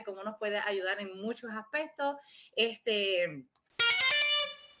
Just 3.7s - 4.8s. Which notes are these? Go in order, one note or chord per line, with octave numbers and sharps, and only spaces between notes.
A#4
F#5
C5
D5
D5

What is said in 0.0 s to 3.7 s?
Y cómo nos puede ayudar en muchos aspectos. Este,